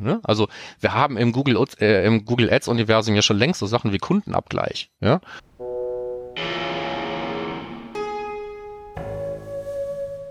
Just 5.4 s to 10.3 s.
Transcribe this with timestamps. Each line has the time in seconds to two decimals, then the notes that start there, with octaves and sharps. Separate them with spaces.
5.60 B2
6.37 E2 A#2 C#3
7.95 G#4
8.96 G#1 C#5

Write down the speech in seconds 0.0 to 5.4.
Ne? Also wir haben im Google, äh, im Google Ads Universum ja schon längst so Sachen wie Kundenabgleich, ja?